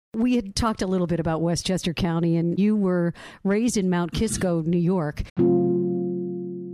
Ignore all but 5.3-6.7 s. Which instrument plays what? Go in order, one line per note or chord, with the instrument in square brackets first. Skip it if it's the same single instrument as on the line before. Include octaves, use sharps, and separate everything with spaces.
[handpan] C#3 F#3 A3 C4 F4